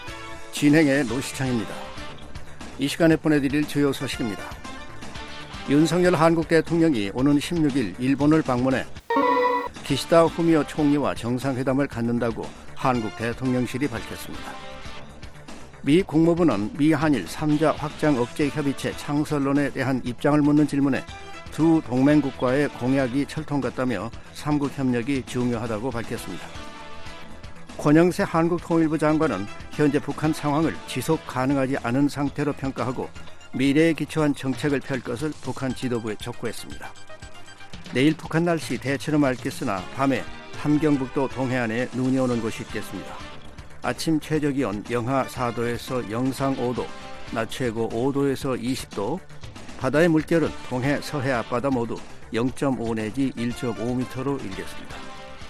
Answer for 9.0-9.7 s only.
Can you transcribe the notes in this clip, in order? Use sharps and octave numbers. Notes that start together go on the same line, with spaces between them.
A#4
C#4
B4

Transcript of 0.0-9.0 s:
진행의 노시창입니다. 이 시간에 보내드릴 주요 소식입니다. 윤석열 한국 대통령이 오는 16일 일본을 방문해